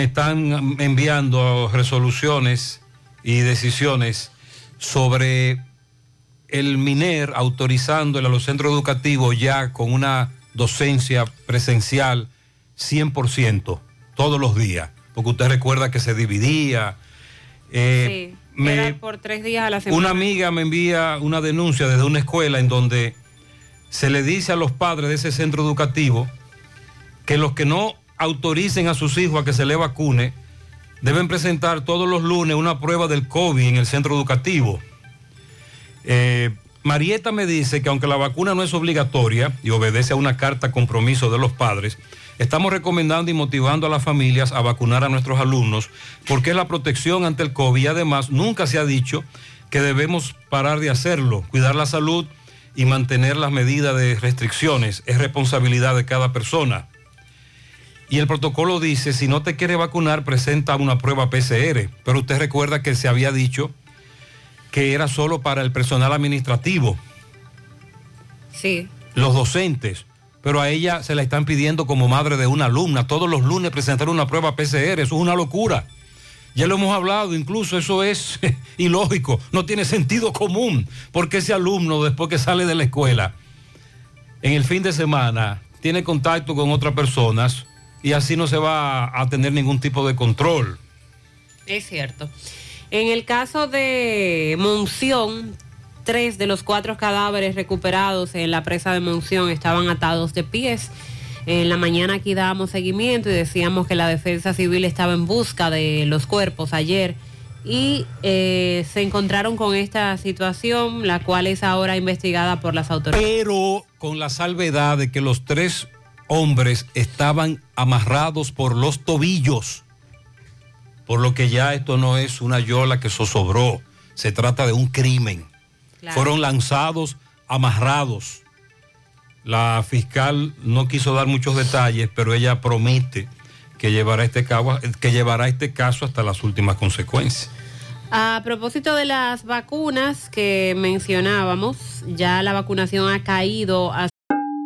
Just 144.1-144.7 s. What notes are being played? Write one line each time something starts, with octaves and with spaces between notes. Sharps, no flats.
D4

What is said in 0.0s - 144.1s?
están enviando resoluciones y decisiones sobre el MINER autorizando a los centros educativos ya con una docencia presencial 100% todos los días, porque usted recuerda que se dividía. Eh, Sí, me- era por tres días a la semana. una amiga me envía una denuncia desde una escuela en donde se le dice a los padres de ese centro educativo que los que no autoricen a sus hijos a que se le vacune deben presentar todos los lunes una prueba del COVID en el centro educativo. Eh, Marieta me dice que aunque la vacuna no es obligatoria y obedece a una carta compromiso de los padres, estamos recomendando y motivando a las familias a vacunar a nuestros alumnos porque es la protección ante el COVID y además nunca se ha dicho que debemos parar de hacerlo, cuidar la salud y mantener las medidas de restricciones. Es responsabilidad de cada persona. Y el protocolo dice, si no te quiere vacunar, presenta una prueba PCR. Pero usted recuerda que se había dicho que era solo para el personal administrativo, Sí. los docentes. Pero a ella se la están pidiendo como madre de una alumna, todos los lunes presentar una prueba PCR. Eso es una locura. Ya lo hemos hablado, incluso eso es ilógico, no tiene sentido común, porque ese alumno después que sale de la escuela, en el fin de semana, tiene contacto con otras personas y así no se va a tener ningún tipo de control. Es cierto. En el caso de Monción, tres de los cuatro cadáveres recuperados en la presa de Monción estaban atados de pies. En la mañana aquí dábamos seguimiento y decíamos que la defensa civil estaba en busca de los cuerpos ayer y eh, se encontraron con esta situación, la cual es ahora investigada por las autoridades. Pero con la salvedad de que los tres hombres estaban amarrados por los tobillos. Por lo que ya esto no es una yola que zozobró, se trata de un crimen. Claro. Fueron lanzados amarrados. La fiscal no quiso dar muchos detalles, pero ella promete que llevará este, cabo- que llevará este caso hasta las últimas consecuencias. A propósito de las vacunas que mencionábamos, ya la vacunación ha caído a